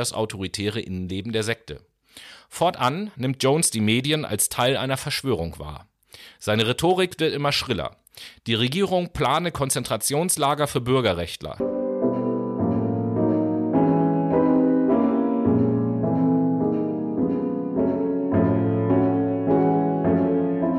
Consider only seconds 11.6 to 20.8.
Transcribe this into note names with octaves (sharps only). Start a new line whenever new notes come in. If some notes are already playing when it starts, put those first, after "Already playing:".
Already playing: G3 B3 D4 G4 C5
B2 G3 B3 E4 A4
A2 F3 A#3 C#4
F#3 A#3 D#4
E3 G#3 C#4
C4 D#4 G4 B4
A#3 C#4 E4 G4
A#2 F3 G#3 C#4
C3 E3 A3 C4
G3 A#3 D#4 G#4
C#3 F3 G#3 B3
C#3 F#3 A3 C#4
A2 F3 A3 C#4
A3 C#4 F#4
E3 G#3 C#4 F#4
F3 A3 C#4
C4 E4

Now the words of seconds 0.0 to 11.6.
das autoritäre Innenleben der Sekte. Fortan nimmt Jones die Medien als Teil einer Verschwörung wahr. Seine Rhetorik wird immer schriller. Die Regierung plane Konzentrationslager für Bürgerrechtler,